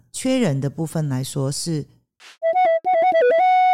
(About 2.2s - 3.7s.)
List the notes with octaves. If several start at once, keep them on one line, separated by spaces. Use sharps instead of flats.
E5
F#5
E5
F#5
E5
F#5
E5
B4
E5
F#5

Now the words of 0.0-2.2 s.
缺人的部分来说是